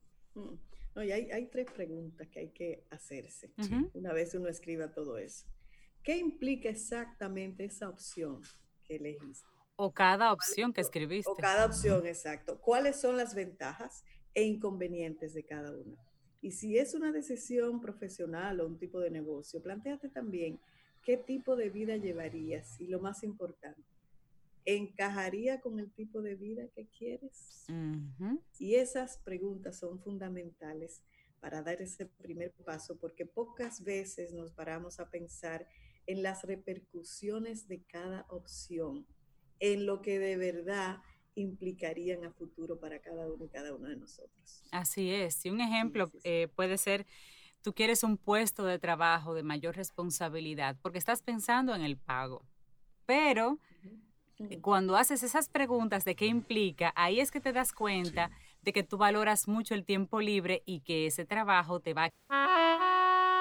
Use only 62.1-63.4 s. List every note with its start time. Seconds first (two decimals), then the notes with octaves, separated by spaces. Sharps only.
62.31 C#4
62.46 F#4
62.56 E4
62.80 F#4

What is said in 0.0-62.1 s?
Mm. No, y hay, tres preguntas que hay que hacerse una vez uno escriba todo eso. ¿Qué implica exactamente esa opción que elegiste? O cada opción que escribiste. O cada opción, exacto. ¿Cuáles son las ventajas e inconvenientes de cada una? Y si es una decisión profesional o un tipo de negocio, planteate también qué tipo de vida llevarías y lo más importante, encajaría con el tipo de vida que quieres? Y esas preguntas son fundamentales para dar ese primer paso, porque pocas veces nos paramos a pensar en las repercusiones de cada opción, en lo que de verdad implicarían a futuro para cada uno y cada uno de nosotros. Así es. Y un ejemplo eh, puede ser, tú quieres un puesto de trabajo de mayor responsabilidad porque estás pensando en el pago, pero cuando haces esas preguntas de qué implica, ahí es que te das cuenta de que tú valoras mucho el tiempo libre y que ese trabajo te va a